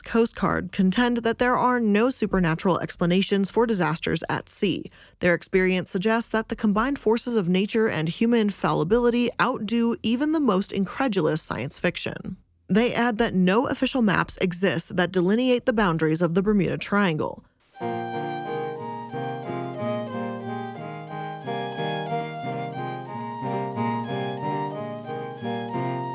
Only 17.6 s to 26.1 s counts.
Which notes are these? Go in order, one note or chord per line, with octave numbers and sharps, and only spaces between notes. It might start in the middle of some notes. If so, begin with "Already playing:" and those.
A#2 F3 A#3 G5
D3 F3 A#3
C3 D#3 G#3
A#2 G#3 A#5
C3 D#3 A#3 G5
C3 F3 G#3 F5
A#2 G#3 D#5
A#2 G3 A#3 C5
A#2 G#3 G4
D#3 G#3 F5
D#3 G#3 G5
C3 G3 A#3 G#5
D#3 G3 A#3 G#5
D#3 A#3 F5
C3 D#3 G3 A#3
C3 F3 G#3 G5
A#2 G#3 A#5
C3 G3 A#3
A#2 G#3 A#5
C3 G3 A#3 G#5
D3 G3 A#3 A#5
A#2 G#3 D#5
C3 D#3 G#3 G5
A#2 G3 A#3 G#5
C3 F3 A#3 A#5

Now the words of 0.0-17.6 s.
Coast Guard contend that there are no supernatural explanations for disasters at sea. Their experience suggests that the combined forces of nature and human fallibility outdo even the most incredulous science fiction. They add that no official maps exist that delineate the boundaries of the Bermuda Triangle.